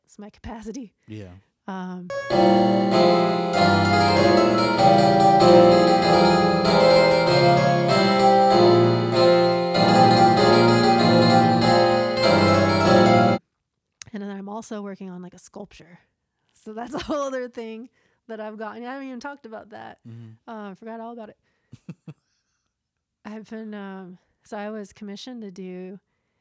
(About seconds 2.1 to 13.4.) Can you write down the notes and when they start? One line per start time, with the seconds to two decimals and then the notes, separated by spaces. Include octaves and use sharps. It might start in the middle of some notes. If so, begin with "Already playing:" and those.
Already playing: C#5
2.30 C2 A#2 G3
2.92 C3 F3 G#3 E4
3.53 G2 E3 A#3 F4 F5
3.85 F5
3.93 G#4
4.00 A#4
4.08 C5
4.16 C2 A#2 G#3 C#5
4.37 E5
4.58 A#4
4.78 E2 C#3 G3 G4
4.98 G4
5.20 G4
5.40 C2 A#2 F3 C4 E4 G4
5.72 G#4
5.87 G4
6.02 F2 E3 G3 G#4
6.13 A#4
6.25 G#4
6.65 E2 C3 E3 G#3 E4 A#4
6.80 C5
6.90 A#4
6.96 C5
7.11 A#4
7.26 C#2 C#3 F3 A#3 C5
7.57 C#5
7.89 C3 G3 C4 E4 C5
8.19 G4
8.50 A#1 A#2 G#3 E4
9.12 C3 F3 C4 F4
9.74 A#1 G#2 E3 G3 F4
9.88 G#4
9.95 G4
10.11 F4
10.17 G4
10.37 A#1 A#2 G#3 C#4 G#4
10.53 A#4
10.68 G#4
10.84 G4
10.98 A#1 G#2 E3 F4
11.22 F4
11.30 G4
11.61 A#2 G#3 C4 G#4
12.17 C5
12.23 G2 E3 G#3 C#4 E4 A#4
12.38 C5
12.48 E5
12.54 C#5
12.69 A#4
12.81 E5
12.85 A#1 G#2 G3 C#4 E4 C#5
13.06 F5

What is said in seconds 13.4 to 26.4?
And then I'm also working on like a sculpture. So that's a whole other thing that I've gotten. I haven't even talked about that. Uh, I forgot all about it. I've been, um, so I was commissioned to do